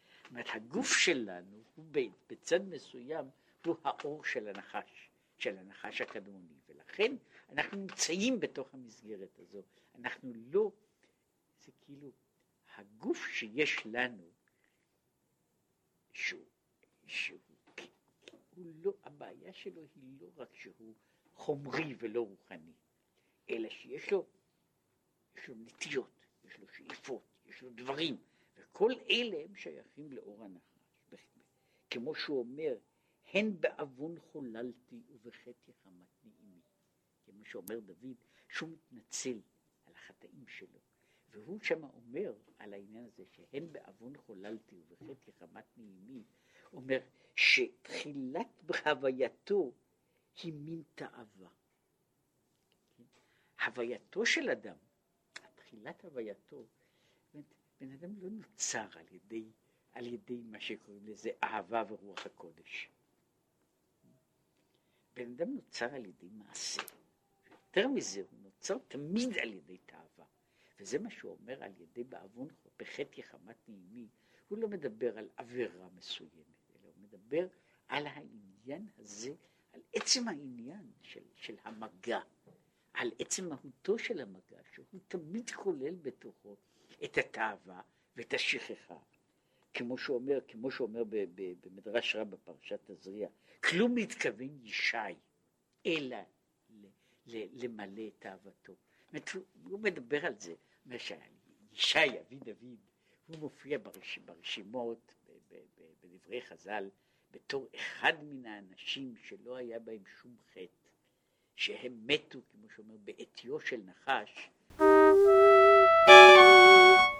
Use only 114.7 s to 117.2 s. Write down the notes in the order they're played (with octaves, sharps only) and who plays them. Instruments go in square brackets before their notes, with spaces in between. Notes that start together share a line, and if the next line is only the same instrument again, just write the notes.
[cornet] D#4 [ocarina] G4
[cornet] E5
[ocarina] F#4 [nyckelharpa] D5 G#5
[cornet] F#5 [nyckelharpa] C#6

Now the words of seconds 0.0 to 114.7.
זאת אומרת, הגוף שלנו הוא בצד מסוים הוא האור של הנחש, של הנחש הקדמוני, ולכן אנחנו נמצאים בתוך המסגרת הזו. אנחנו לא, זה כאילו, הגוף שיש לנו, שהוא, שהוא הוא לא, הבעיה שלו היא לא רק שהוא חומרי ולא רוחני, אלא שיש לו, יש לו נטיות, יש לו שאיפות, יש לו דברים, וכל אלה הם שייכים לאור הנחש. כמו שהוא אומר, הן בעוון חוללתי ובחטא יחמתני עמי. כמו שאומר דוד, שהוא מתנצל על החטאים שלו. והוא שם אומר על העניין הזה, שהן בעוון חוללתי ובחטא יחמתני עמי, אומר שתחילת הווייתו היא מין תאווה. הווייתו של אדם, תחילת הווייתו, בן אדם לא נוצר על ידי, על ידי מה שקוראים לזה אהבה ורוח הקודש. בן אדם נוצר על ידי מעשה. יותר מזה, הוא נוצר תמיד על ידי תאווה. וזה מה שהוא אומר על ידי בעוון בחטא יחמת נעימי. הוא לא מדבר על עבירה מסוימת. מדבר על העניין הזה, על עצם העניין של, של המגע, על עצם מהותו של המגע, שהוא תמיד כולל בתוכו את התאווה ואת השכחה. כמו שאומר, כמו שאומר במדרש רב בפרשת תזריע, כלום מתכוון ישי, אלא למלא את תאוותו. הוא מדבר על זה, אומר שישי, אבי דוד, הוא מופיע ברש, ברשימות, בדברי חז"ל, בתור אחד מן האנשים שלא היה בהם שום חטא, שהם מתו, כמו שאומר, בעטיו של נחש,